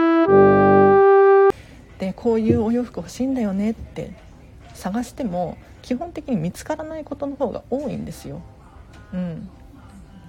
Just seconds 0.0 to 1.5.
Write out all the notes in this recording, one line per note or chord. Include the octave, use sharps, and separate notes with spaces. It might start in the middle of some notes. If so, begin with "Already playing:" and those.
Already playing: E4
G1 G2 G3 G4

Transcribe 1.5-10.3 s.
でこういうお洋服欲しいんだよねって探しても基本的に見つからないことの方が多いんですよ。うん、